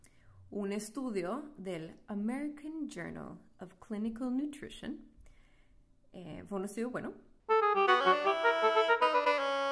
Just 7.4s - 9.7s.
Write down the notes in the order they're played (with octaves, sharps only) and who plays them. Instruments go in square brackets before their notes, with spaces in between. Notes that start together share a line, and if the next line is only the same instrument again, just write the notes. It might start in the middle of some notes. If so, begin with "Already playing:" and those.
[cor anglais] A4
G#4
G4
[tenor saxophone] B3 [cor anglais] F#4
[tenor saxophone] C#4
[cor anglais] F#4
[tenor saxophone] D4
[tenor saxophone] E4 [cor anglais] G4
[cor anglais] A#4
A4
A4
A#4
[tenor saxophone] D#4 [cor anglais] B4
[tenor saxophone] D4 [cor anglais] B4
[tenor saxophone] D4 [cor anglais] B4
[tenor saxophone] C#4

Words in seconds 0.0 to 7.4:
Un estudio del American Journal of Clinical Nutrition eh, fue un estudio, bueno,